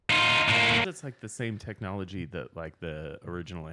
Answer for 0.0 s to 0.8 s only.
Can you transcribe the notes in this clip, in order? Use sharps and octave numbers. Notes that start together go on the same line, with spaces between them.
D#4 F4
A2 A#3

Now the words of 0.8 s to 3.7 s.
it's like the same technology that like the original